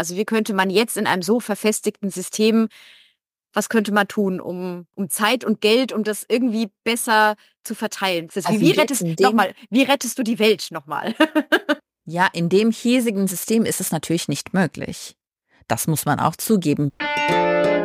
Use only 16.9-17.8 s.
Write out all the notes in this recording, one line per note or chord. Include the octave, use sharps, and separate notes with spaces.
D4
A#5
F3 A4
G#3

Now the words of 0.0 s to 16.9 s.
Also wie könnte man jetzt in einem so verfestigten System, was könnte man tun, um, um Zeit und Geld, um das irgendwie besser zu verteilen? Das heißt, also wie, rettest, nochmal, wie rettest du die Welt nochmal? ja, in dem hiesigen System ist es natürlich nicht möglich. Das muss man auch zugeben.